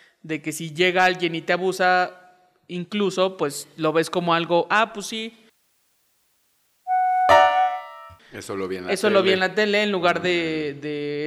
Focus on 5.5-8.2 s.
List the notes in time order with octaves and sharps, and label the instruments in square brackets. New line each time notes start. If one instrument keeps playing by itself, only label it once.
[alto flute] F#5
[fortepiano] D5 E5 A#5